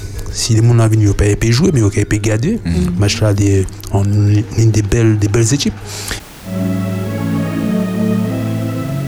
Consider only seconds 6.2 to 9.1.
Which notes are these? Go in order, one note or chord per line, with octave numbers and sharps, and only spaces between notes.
G#2 F#3 C#4 E5
E5
G#2 E3 A3 C#4 C#5
D#5
A2 F#3 A3
A2 E3 C4 E5
E5
F#2 C#3